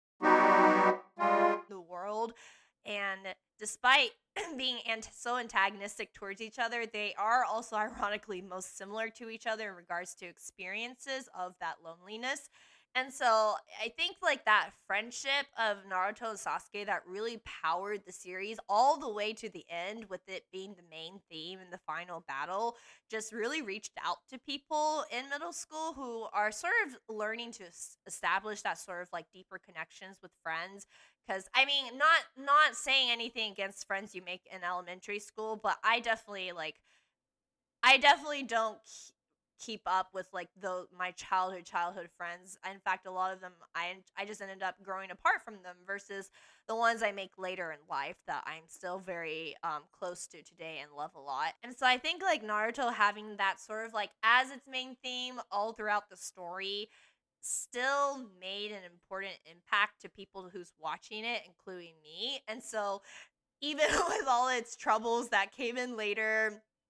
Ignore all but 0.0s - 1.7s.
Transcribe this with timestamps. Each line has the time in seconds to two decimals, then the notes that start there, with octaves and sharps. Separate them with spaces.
0.22 F#3 G3 B3 D#4 F#4 G4
1.19 G3 G#3 F4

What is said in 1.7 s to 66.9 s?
the world and despite being ant- so antagonistic towards each other, they are also ironically most similar to each other in regards to experiences of that loneliness. And so I think like that friendship of Naruto and Sasuke that really powered the series all the way to the end with it being the main theme in the final battle just really reached out to people in middle school who are sort of learning to establish that sort of like deeper connections with friends. Cuz I mean not not saying anything against friends you make in elementary school but I definitely like I definitely don't keep up with like the my childhood childhood friends. In fact, a lot of them I I just ended up growing apart from them versus the ones I make later in life that I'm still very um close to today and love a lot. And so I think like Naruto having that sort of like as its main theme all throughout the story still made an important impact to people who's watching it including me. And so even with all its troubles that came in later,